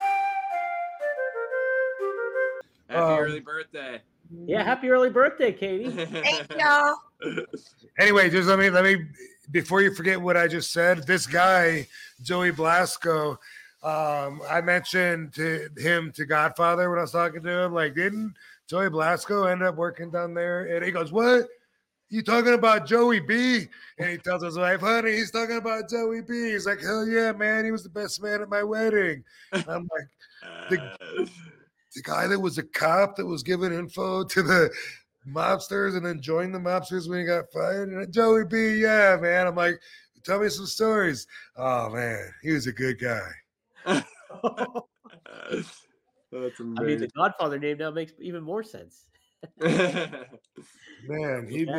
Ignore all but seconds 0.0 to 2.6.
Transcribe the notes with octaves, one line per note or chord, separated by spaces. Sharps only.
G5
F5
D5
C5
A#4
C5
G4
A#4
C5